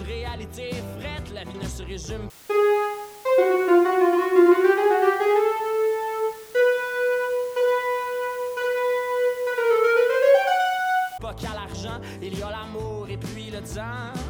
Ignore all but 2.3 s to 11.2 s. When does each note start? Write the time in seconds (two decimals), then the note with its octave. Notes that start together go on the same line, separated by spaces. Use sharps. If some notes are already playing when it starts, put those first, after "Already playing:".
2.49 G#4
3.25 C5
3.38 F#4
3.50 F#4
3.68 F4
3.85 F#4
4.01 F4
4.13 F4
4.18 F#4
4.36 F4
4.46 F4
4.51 F#4
4.64 G4
4.77 G#4
4.90 F#4
5.02 G4
5.20 G#4
5.36 A4
6.55 B4
7.56 B4
8.57 B4
9.47 B4
9.58 A#4
9.70 A4
9.84 A#4
9.96 B4
10.09 C5
10.22 C#5
10.34 G5
10.47 F#5
10.59 F#5